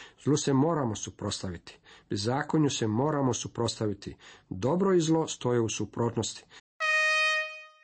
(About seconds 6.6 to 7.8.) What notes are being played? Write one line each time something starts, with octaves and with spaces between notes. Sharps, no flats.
D#5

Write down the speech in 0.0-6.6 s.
Zlu se moramo suprostaviti. Zakonju se moramo suprostaviti. Dobro i zlo stoje u suprotnosti.